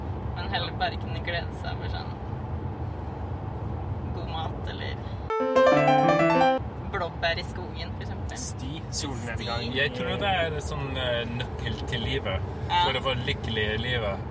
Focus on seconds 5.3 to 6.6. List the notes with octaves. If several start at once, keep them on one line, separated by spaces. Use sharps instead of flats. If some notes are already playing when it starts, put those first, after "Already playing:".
Already playing: A4
C4
C4 C5
D5
D3 E5
C4 G5
G5
E3
D5
E3 E5
A5
C4
G5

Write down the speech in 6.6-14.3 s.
blåbær i skogen, f.eks. Sti, solnedgang. Jeg tror det er sånn eh, nøkkel til livet. Ja. For å få lykkelig i livet.